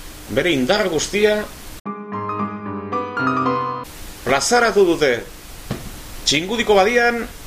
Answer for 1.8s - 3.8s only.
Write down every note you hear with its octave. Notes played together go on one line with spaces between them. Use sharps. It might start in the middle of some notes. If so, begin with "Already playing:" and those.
G#3 D6
G#2 C6
D#6
G#3 D6
G2
B3 D6
C3 F6
D#6
D6
B3 C6